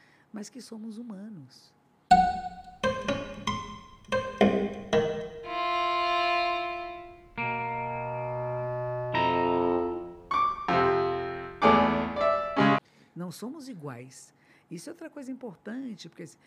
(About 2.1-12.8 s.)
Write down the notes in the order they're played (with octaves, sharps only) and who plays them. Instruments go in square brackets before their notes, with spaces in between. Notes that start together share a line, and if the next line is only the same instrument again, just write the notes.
[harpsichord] F#5
C5
C#4
C6
C5
C2
D#3
[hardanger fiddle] E4 F4
[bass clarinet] B2 [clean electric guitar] A#3
[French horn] F2 [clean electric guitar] E4 A#5
[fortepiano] C#6 D6
F2 C3
G#1 E2 A3 G#4 D6
D5 E5
C#3 G#3 C#4